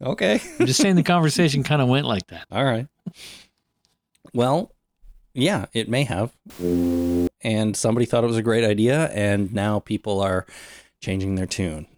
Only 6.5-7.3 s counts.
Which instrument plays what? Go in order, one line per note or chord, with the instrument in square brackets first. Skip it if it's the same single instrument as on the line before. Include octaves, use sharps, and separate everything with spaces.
[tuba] F2